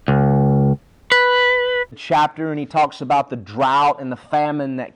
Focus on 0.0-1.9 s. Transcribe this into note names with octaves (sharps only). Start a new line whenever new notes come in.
C#2
B4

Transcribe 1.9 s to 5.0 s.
chapter, and he talks about the drought and the famine that